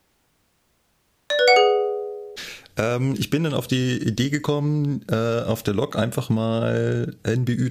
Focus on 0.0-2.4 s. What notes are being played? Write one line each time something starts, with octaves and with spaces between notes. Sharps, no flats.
D5
B4
F#5
G#4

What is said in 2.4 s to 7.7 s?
Ähm, ich bin dann auf die Idee gekommen, äh, auf der Lok einfach mal NBÜ